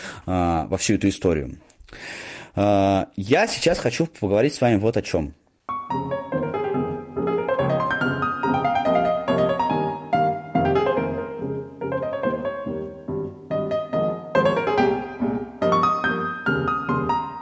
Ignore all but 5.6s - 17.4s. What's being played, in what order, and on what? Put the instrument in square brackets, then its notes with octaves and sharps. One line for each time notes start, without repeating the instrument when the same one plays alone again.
[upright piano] C#6
F1 F2 C#3 A#5
C#5
G1 F2 D#3 A#3 C5
A#4
G#4
G4
G1 F2 D#3 A#3 G#4
C#2 C#3 F3 A#3 G#4
G#4
A#4
C5
C#2 C#3 F3 A#3 C#5
D#5
C6
G6
G1 F2 C#3 F6
D#6
G1 F2 C#3 A#5
G5
F5
G5
C2 C3 F3 A#3 D#5
F5
D#5
C2 C3 F3 A#3 C#5
D#5
C#5
A#5
G2 D#3 A#3 G#5
G2 D#3 A#3 F5
F1 F2 C3 D#3 A#3 F5
G4
G#4
C5
F1 F2 C3 D#3 A#3 A#4
A#4
F2 C#3 G#3
F2 C#3 G#3 A#4
C5
D#5
C#5
D#2 D#3 G3 A#3 C5
C#5
D#2 D#3 G3 A#3
G#1 G2 G3
G#1 G2 G3 D#5
D#5
G#1 G#2 F3 A#3 D#5
G#1 G#2 F3 A#3 C5
C#5
A#4
G#4
C2 A#2 G#3 G4
C2 A#2 G#3
G2 F3 A#3 D#5
C#6
D#6
G2 F3 A#3 G6
F1 D#2 C#3 G3 A#3 F6
D#6
F1 D#2 C#3 G3 A#3 C6
A#5